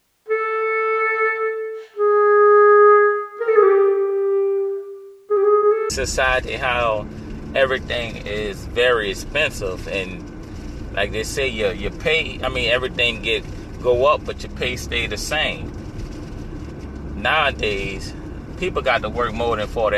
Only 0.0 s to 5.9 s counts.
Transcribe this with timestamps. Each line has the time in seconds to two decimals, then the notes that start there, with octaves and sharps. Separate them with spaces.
0.29 A4
1.96 G#4
3.41 A#4
3.48 A4
3.56 G#4
3.62 G4
5.30 G#4
5.36 G4
5.44 G#4
5.63 G#4
5.72 A4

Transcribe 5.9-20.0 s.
society how everything is very expensive and like they say your your pay I mean everything get go up but your pay stay the same. Nowadays people got to work more than 40